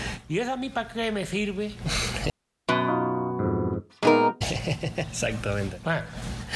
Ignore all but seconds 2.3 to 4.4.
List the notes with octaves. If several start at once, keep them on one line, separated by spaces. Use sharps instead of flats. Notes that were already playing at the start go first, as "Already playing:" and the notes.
F#2 B2
D#4 F4
F2 G#2
A#2 G#3 B3 D#4 A#4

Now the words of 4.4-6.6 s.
Exactamente.